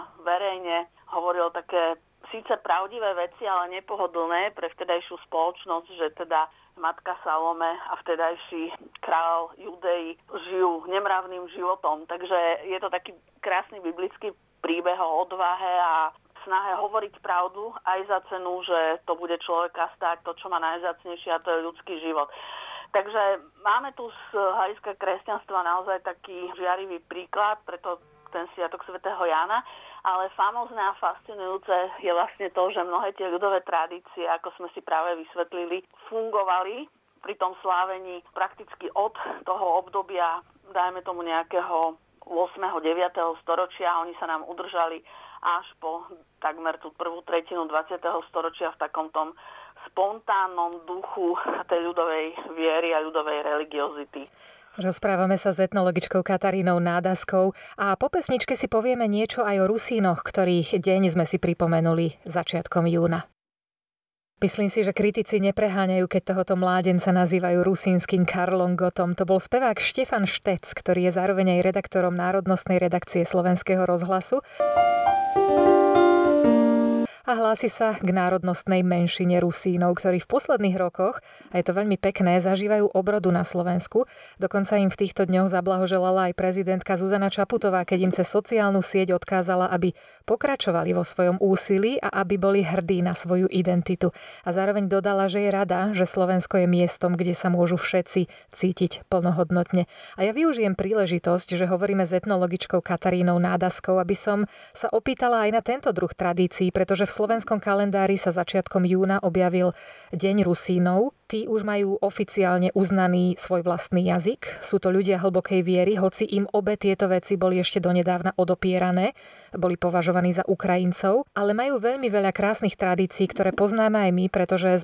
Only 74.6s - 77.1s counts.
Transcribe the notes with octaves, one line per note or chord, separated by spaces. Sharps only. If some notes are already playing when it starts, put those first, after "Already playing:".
Already playing: D5 F5
F5
G5
G4
D4
F4
G4
F4
D4
A#3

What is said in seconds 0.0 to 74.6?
verejne hovoril také síce pravdivé veci, ale nepohodlné pre vtedajšiu spoločnosť, že teda matka Salome a vtedajší král Judei žijú nemravným životom. Takže je to taký krásny biblický príbeh o odvahe a snahe hovoriť pravdu aj za cenu, že to bude človeka stáť to, čo má najzácnejšie a to je ľudský život. Takže máme tu z hľadiska kresťanstva naozaj taký žiarivý príklad, preto ten sviatok svätého Jana, ale famozné a fascinujúce je vlastne to, že mnohé tie ľudové tradície, ako sme si práve vysvetlili, fungovali pri tom slávení prakticky od toho obdobia, dajme tomu nejakého 8. 9. storočia, oni sa nám udržali až po takmer tú prvú tretinu 20. storočia v takom tom spontánnom duchu tej ľudovej viery a ľudovej religiozity. Rozprávame sa s etnologičkou Katarínou Nádaskou a po pesničke si povieme niečo aj o Rusínoch, ktorých deň sme si pripomenuli začiatkom júna. Myslím si, že kritici nepreháňajú, keď tohoto mládenca nazývajú rusínskym Karlom Gotom. To bol spevák Štefan Štec, ktorý je zároveň aj redaktorom Národnostnej redakcie Slovenského rozhlasu